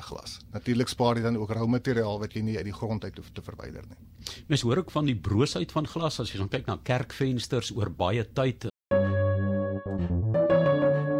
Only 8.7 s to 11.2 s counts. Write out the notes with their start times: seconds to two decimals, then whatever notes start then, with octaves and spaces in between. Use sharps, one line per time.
8.91 G2 C#5
9.86 G2
9.99 F2
10.10 F2
10.22 A2
10.34 E3 D5
10.49 E3 C#5
10.66 D3 C#5
10.82 C#5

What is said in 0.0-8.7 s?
glas. Natuurlik spaar jy dan ook rou materiaal wat jy nie uit die grond uit hoef te verwyder nie. Mens hoor ook van die broosheid van glas as jy gaan kyk na kerkvensters oor baie tyd.